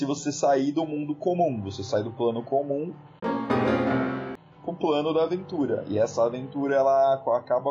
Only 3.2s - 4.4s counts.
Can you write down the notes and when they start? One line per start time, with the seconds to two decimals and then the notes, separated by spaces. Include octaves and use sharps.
3.22 F3 A#3 C#4
3.50 G#2 B2 G#3 A3 G4 D#6
3.64 B2 C4 C#4 F4
3.87 C2 C3